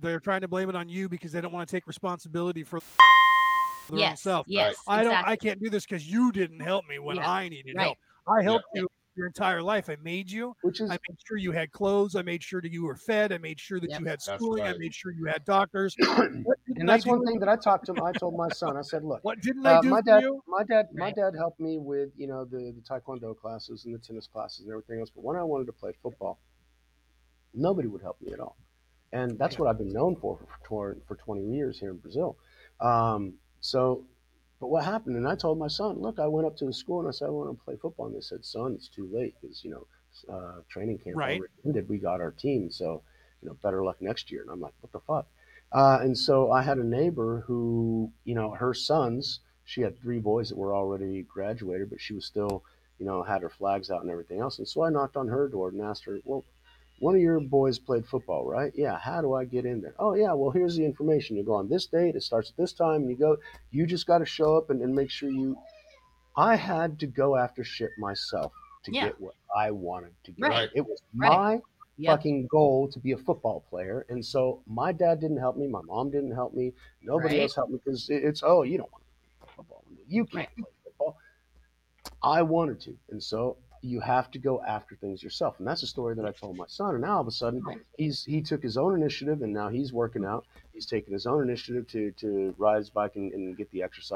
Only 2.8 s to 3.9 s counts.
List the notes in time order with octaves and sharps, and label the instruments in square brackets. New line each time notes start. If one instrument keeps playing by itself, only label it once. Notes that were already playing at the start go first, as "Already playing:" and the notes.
[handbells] C6 A#6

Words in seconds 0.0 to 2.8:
They're trying to blame it on you because they don't want to take responsibility for